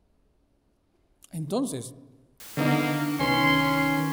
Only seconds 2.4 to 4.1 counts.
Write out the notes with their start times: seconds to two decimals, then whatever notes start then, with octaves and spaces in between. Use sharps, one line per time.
2.57 D3 A#3 B3 D4 D#4
3.19 C2 D#3 C#4 D#4 B4 C6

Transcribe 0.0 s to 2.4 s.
Entonces,